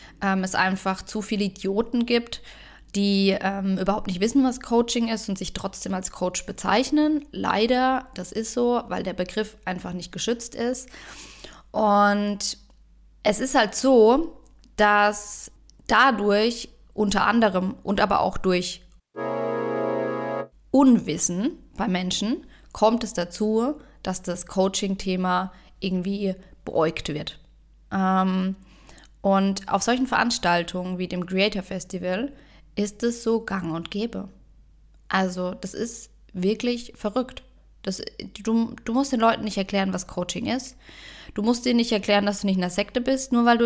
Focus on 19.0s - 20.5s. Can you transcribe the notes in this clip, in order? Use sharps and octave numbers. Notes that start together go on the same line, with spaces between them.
C3 A#3 E4 G#4 A#4 C#5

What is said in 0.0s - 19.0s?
ähm, es einfach zu viele Idioten gibt, die ähm, überhaupt nicht wissen, was Coaching ist und sich trotzdem als Coach bezeichnen. Leider, das ist so, weil der Begriff einfach nicht geschützt ist. Und es ist halt so, dass dadurch unter anderem und aber auch durch